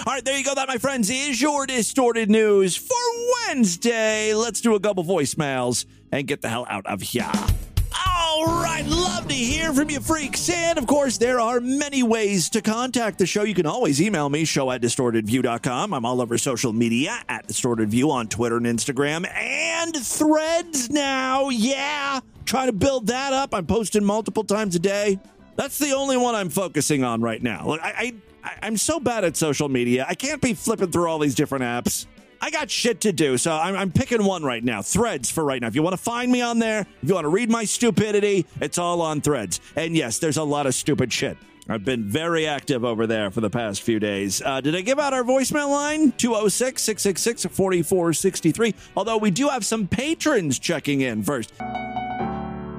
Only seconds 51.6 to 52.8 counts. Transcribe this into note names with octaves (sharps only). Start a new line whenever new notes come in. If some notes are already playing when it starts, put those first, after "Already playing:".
Already playing: C2 B2 A3 F#5
F#5
F#5
F#5
D2 C3 F#3 A3 G5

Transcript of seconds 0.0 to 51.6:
All right, there you go. That, my friends, is your distorted news for Wednesday. Let's do a couple voicemails and get the hell out of here. All right, love to hear from you freaks. And of course, there are many ways to contact the show. You can always email me, show at distortedview.com. I'm all over social media at distortedview on Twitter and Instagram and threads now. Yeah, trying to build that up. I'm posting multiple times a day. That's the only one I'm focusing on right now. Look, I, I, I'm so bad at social media. I can't be flipping through all these different apps. I got shit to do, so I'm, I'm picking one right now. Threads for right now. If you want to find me on there, if you want to read my stupidity, it's all on Threads. And yes, there's a lot of stupid shit. I've been very active over there for the past few days. Uh, did I give out our voicemail line? 206 666 4463. Although we do have some patrons checking in first.